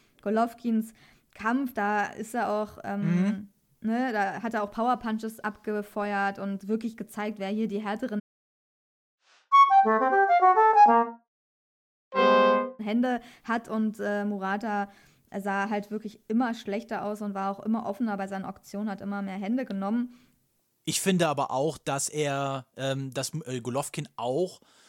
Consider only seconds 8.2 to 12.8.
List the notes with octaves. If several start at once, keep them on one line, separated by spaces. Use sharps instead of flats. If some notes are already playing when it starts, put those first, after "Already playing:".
C#6
G5
A3
C4
G4
F5
F#4
A4
G#5
A#3
G3 G#3 B3 C5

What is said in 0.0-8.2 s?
Golovkins Kampf, da ist er auch ähm, mhm. Ne, da hat er auch Power Punches abgefeuert und wirklich gezeigt, wer hier die härteren